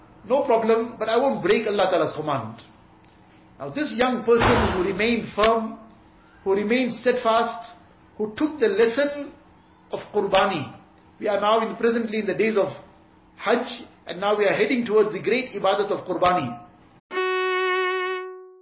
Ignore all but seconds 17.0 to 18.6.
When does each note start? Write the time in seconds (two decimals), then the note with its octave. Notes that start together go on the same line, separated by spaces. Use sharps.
17.12 F#4